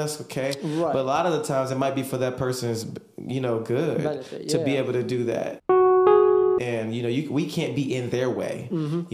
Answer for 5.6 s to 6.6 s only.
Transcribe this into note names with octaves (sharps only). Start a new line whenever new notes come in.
F#4
G#4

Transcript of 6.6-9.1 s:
And you know you, we can't be in their way Mm-hmm.